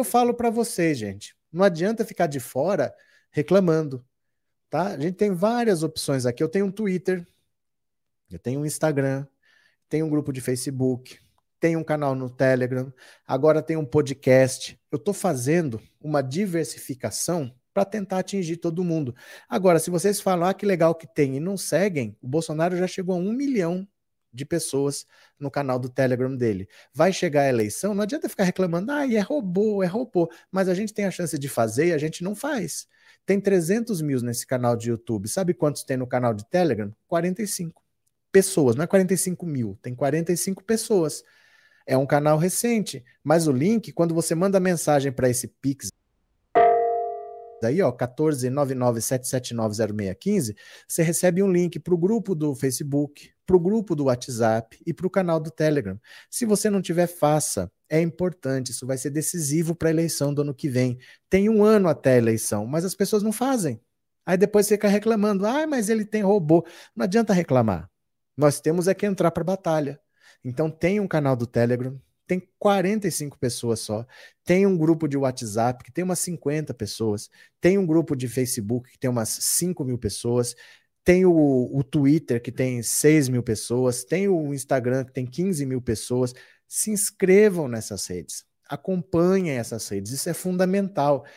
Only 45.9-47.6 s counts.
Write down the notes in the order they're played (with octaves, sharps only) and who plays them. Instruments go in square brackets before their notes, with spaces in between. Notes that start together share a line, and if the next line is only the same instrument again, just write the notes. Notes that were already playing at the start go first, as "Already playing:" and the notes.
[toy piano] G#4 A#4 E5 F5